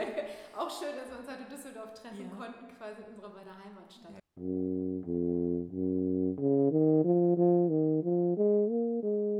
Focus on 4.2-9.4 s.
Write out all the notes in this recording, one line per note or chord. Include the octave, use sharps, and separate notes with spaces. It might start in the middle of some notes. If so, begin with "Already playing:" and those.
F#2
F2
F#2
C#3
D#3
F3
F3
D#3
F3
G#3
A#3
G#3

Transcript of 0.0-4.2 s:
auch schön, dass wir uns heute in Düsseldorf treffen ja. konnten, quasi in unserer bei der Heimatstadt ja, genau.